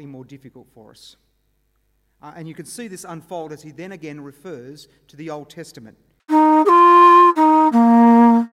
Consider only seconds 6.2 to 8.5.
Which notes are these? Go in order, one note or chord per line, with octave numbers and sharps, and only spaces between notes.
D#4
G#4
F4
D#4
A#3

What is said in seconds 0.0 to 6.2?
more difficult for us. Uh, and you can see this unfold as he then again refers to the Old Testament